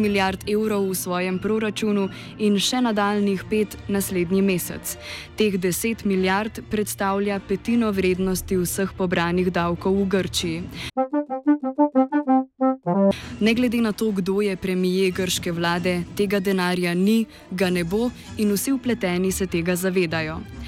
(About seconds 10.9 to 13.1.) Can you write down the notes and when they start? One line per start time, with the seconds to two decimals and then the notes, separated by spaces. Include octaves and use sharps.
10.98 C4
11.13 D4
11.30 C4
11.47 D4
11.63 C4
11.79 D4
11.96 C4
12.12 D4
12.28 C4
12.61 C4
12.87 F3
12.94 G3